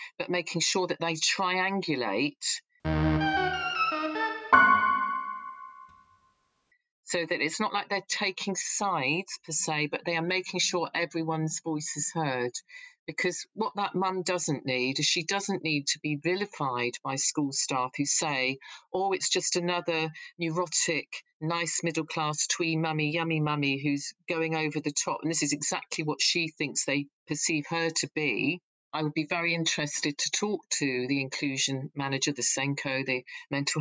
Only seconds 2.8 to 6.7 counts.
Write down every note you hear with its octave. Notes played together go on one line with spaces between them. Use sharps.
D#2
G5
F#4
F6
E6
D#4
A4
C6 C#6 F#6